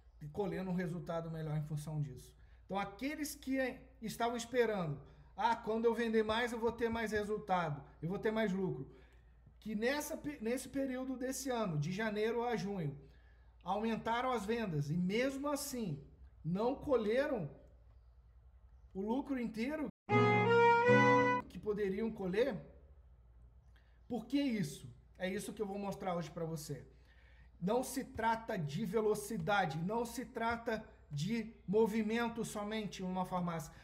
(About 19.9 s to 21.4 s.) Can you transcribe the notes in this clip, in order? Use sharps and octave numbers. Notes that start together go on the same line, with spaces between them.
A#2 F#3 B3 G#4
A#4
B2 G#3 C#4 B4